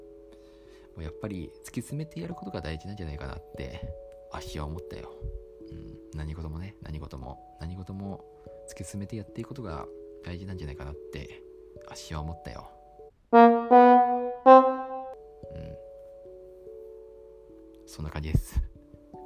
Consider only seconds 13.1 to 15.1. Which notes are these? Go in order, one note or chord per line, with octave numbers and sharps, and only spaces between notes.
A#3
B3
C4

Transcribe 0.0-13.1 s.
もうやっぱり突き詰めてやることが大事なんじゃないかなって足は思ったよ、うん、何事もね何事も何事も突き詰めてやっていくことが大事なんじゃないかなって足は思ったよ。